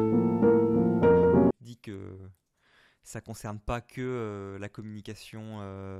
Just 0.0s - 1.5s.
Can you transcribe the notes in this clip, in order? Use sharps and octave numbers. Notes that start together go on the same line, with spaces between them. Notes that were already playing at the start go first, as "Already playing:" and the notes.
Already playing: A2 A4
F3 A#3
A2 A#4
F3 A#3
F2 A#4
A#4
C3 F#3 A#3 C#4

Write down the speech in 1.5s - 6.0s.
te dis que ça concerne pas que euh, la communication